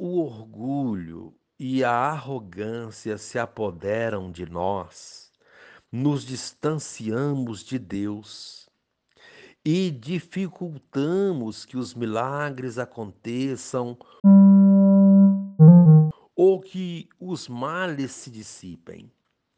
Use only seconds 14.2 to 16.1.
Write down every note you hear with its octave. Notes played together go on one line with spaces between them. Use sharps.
G3
D#3
F3
D#3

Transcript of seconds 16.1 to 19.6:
ou que os males se dissipem.